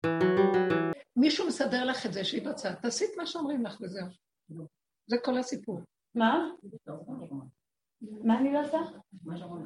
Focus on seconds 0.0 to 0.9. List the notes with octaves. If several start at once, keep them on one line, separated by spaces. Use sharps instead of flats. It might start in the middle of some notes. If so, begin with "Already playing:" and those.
E3
F#3
G3
F#3
E3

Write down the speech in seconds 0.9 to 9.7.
מישהו מסדר לך את זה, שהיא בצד, תעשי את מה שאומרים לך וזהו. זה כל הסיפור. מה? מה אני לא עושה?